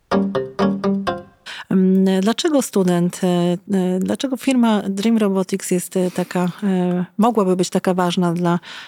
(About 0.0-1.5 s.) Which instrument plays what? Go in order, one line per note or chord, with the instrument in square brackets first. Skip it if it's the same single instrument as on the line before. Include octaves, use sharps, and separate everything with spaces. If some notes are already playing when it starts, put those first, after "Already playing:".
[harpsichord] G3 A#3 C#4
C3
G3 A#3 C#4
G3
C4 F4 C5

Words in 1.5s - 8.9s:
Mm, dlaczego student, e, dlaczego firma Dream Robotics jest taka, mogłaby być taka ważna dla